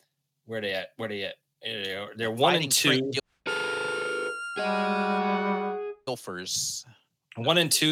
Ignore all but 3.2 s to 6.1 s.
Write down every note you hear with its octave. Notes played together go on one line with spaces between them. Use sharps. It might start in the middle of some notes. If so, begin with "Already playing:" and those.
G#4 A4 B4 F6
G3 F#4 G#4 D#5 F#5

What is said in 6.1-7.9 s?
Gilfers. One and two.